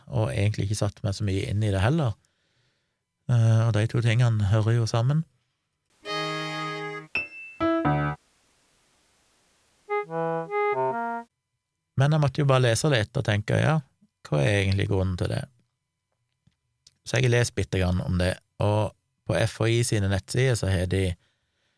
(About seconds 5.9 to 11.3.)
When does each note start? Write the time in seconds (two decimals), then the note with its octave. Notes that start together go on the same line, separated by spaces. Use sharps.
6.06 D#3 G#4 D#5
7.15 E7
7.60 E4
7.85 D2
9.90 G#4
10.06 E3
10.48 G#4
10.75 C3
10.92 A#3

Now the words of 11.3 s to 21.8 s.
Men jeg måtte jo bare lese litt og tenke ja, hva er egentlig grunnen til det? Så jeg har lest bitte grann om det, og på FHI sine nettsider så har de